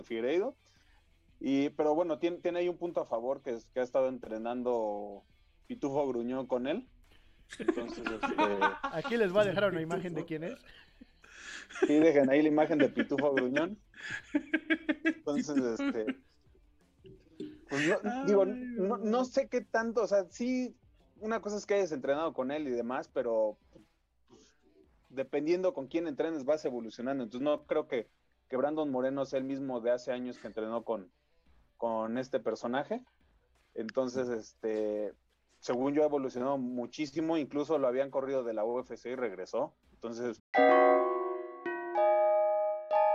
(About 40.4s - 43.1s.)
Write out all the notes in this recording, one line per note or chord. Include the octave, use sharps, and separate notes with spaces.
C#4 B4 D#5 F#5 G5 B6
F4 F#4 C#6
F4
D#5 G#5
D#5 G#5 A5